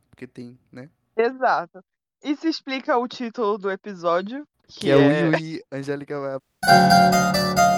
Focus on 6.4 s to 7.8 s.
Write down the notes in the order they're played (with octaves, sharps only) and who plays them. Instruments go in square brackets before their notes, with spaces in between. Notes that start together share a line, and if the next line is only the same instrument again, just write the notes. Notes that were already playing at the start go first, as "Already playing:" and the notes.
[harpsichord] F#5
D2 C#3 F#3 F5 G5
F5 G5
D#5 F5
D5 E5
D#5 F5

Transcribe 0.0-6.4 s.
Porque tem, né? Exato. Isso explica o título do episódio, que, Que é, o Ui Ui, Angélica vai a